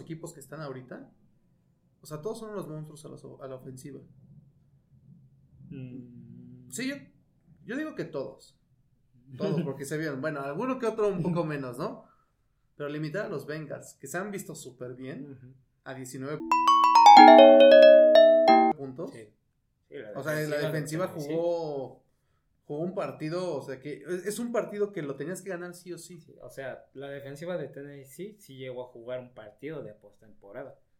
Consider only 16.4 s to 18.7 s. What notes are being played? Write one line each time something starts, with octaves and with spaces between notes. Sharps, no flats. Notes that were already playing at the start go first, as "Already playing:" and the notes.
Already playing: B3 E4
B5
C#6
B5
A#5
G#5
B3 D#4 G#4 G5
E5
C#5
C#5
D#5
D#5
E5
A#3 E4 G4 G5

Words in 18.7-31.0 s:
puntos. Sí. o sea, la defensiva jugó, jugó un partido, o sea, que es un partido que lo tenías que ganar sí o sí. o sea, la defensiva de Tennessee sí llegó a jugar un partido de postemporada.